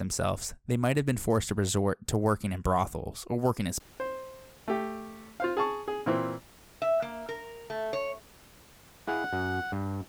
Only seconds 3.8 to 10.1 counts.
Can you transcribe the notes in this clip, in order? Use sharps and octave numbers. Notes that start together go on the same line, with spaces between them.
C5
A3 G4
F4 C5 F5
G#4 A5 C#6
G#4
A#2 E3 C4
E5
A#3
A#4
A3
C#5
E4 G#4 F5 F#5
F#2
G2